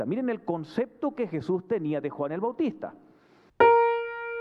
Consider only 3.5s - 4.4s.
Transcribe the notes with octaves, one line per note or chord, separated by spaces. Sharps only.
A#4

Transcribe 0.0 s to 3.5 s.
Miren el concepto que Jesús tenía de Juan el Bautista.